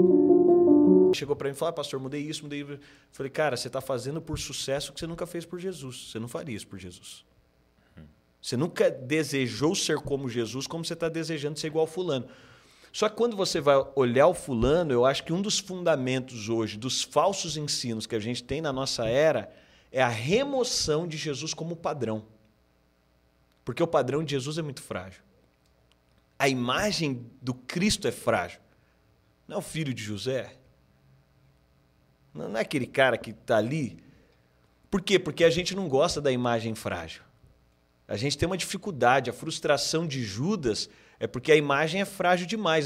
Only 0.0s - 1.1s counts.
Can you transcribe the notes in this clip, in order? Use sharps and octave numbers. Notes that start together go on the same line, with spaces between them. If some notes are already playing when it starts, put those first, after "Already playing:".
Already playing: F#3 F4
D4
F4
F4
D4
F#3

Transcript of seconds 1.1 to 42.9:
chegou para mim e falou: ah, pastor, mudei isso, mudei isso. Eu falei, cara, você está fazendo por sucesso o que você nunca fez por Jesus. Você não faria isso por Jesus. Você nunca desejou ser como Jesus, como você está desejando ser igual fulano. Só que quando você vai olhar o fulano, eu acho que um dos fundamentos hoje dos falsos ensinos que a gente tem na nossa era é a remoção de Jesus como padrão. Porque o padrão de Jesus é muito frágil. A imagem do Cristo é frágil. Não é o filho de José? Não é aquele cara que está ali? Por quê? Porque a gente não gosta da imagem frágil. A gente tem uma dificuldade. A frustração de Judas é porque a imagem é frágil demais.